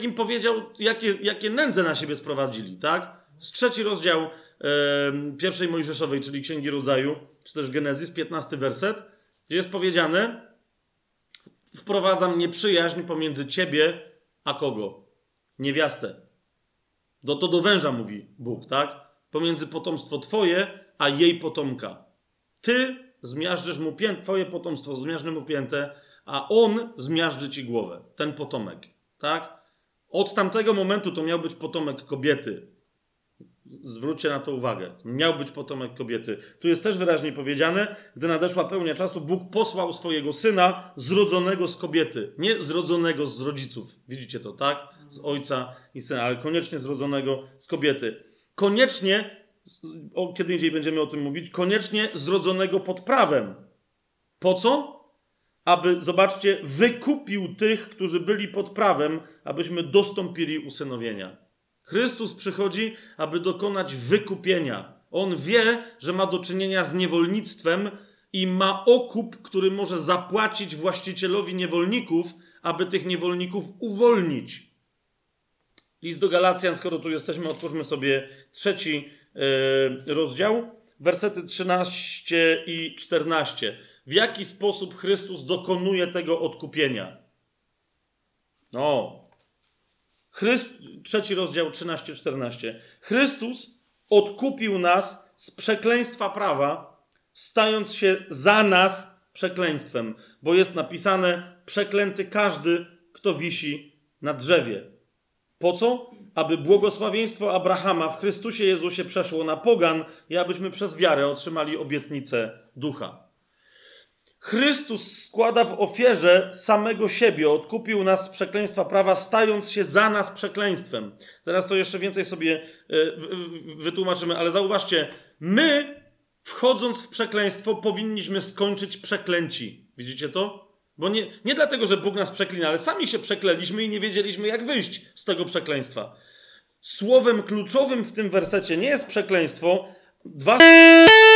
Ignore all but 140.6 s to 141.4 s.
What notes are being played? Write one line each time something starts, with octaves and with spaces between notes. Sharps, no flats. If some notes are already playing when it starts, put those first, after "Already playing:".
Already playing: E4
A4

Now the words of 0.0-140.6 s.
im powiedział, jakie, jakie nędze na siebie sprowadzili, tak? Z trzeci rozdział e, pierwszej Mojżeszowej, czyli Księgi Rodzaju, czy też Genezis, 15 werset, gdzie jest powiedziane, wprowadzam nieprzyjaźń pomiędzy ciebie a kogo? Niewiastę. Do, to do węża mówi Bóg, tak? Pomiędzy potomstwo twoje, a jej potomka. Ty zmiażdżysz mu twoje potomstwo zmiażdży mu piętę, a on zmiażdży ci głowę, ten potomek, tak? Od tamtego momentu to miał być potomek kobiety. Zwróćcie na to uwagę. Miał być potomek kobiety. Tu jest też wyraźnie powiedziane, gdy nadeszła pełnia czasu, Bóg posłał swojego syna zrodzonego z kobiety. Nie zrodzonego z rodziców. Widzicie to, tak? Z ojca i syna, ale koniecznie zrodzonego z kobiety. Koniecznie, o, kiedy indziej będziemy o tym mówić, koniecznie zrodzonego pod prawem. Po co? Aby, zobaczcie, wykupił tych, którzy byli pod prawem, abyśmy dostąpili usynowienia. Chrystus przychodzi, aby dokonać wykupienia. On wie, że ma do czynienia z niewolnictwem i ma okup, który może zapłacić właścicielowi niewolników, aby tych niewolników uwolnić. List do Galacjan, skoro tu jesteśmy, otwórzmy sobie trzeci yy, rozdział, wersety 13 i 14. W jaki sposób Chrystus dokonuje tego odkupienia? No, Chryst... Trzeci rozdział 13-14. Chrystus odkupił nas z przekleństwa prawa, stając się za nas przekleństwem, bo jest napisane: Przeklęty każdy, kto wisi na drzewie. Po co? Aby błogosławieństwo Abrahama w Chrystusie Jezusie przeszło na pogan i abyśmy przez wiarę otrzymali obietnicę ducha. Chrystus składa w ofierze samego siebie, odkupił nas z przekleństwa prawa, stając się za nas przekleństwem. Teraz to jeszcze więcej sobie e, wytłumaczymy, ale zauważcie, my, wchodząc w przekleństwo, powinniśmy skończyć przeklęci. Widzicie to? Bo nie, nie dlatego, że Bóg nas przeklina, ale sami się przekleliśmy i nie wiedzieliśmy, jak wyjść z tego przekleństwa. Słowem kluczowym w tym wersecie nie jest przekleństwo, dwa